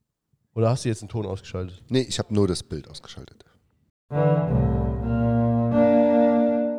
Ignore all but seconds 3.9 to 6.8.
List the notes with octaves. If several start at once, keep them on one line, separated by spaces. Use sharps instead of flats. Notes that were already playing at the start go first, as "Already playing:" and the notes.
D3 E3
C2 A2
A#2
A#3 D4